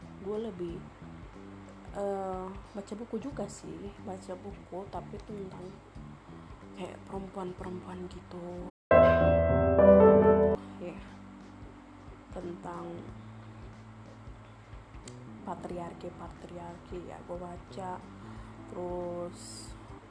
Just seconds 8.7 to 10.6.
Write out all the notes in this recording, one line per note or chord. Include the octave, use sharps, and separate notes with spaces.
E2 C5 E5
E2
C3
G3 B4 D5
A4
E2
A4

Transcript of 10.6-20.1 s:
ya. Tentang patriarki patriarki ya gue baca terus